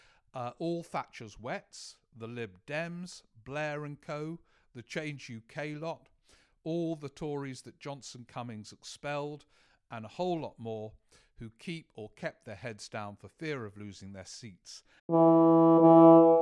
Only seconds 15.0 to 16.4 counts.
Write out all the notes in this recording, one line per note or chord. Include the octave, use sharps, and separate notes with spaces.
E3
E3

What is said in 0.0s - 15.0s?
uh, all Thatcher's wets, the Lib Dems, Blair and Co., the Change UK lot, all the Tories that Johnson Cummings expelled, and a whole lot more who keep or kept their heads down for fear of losing their seats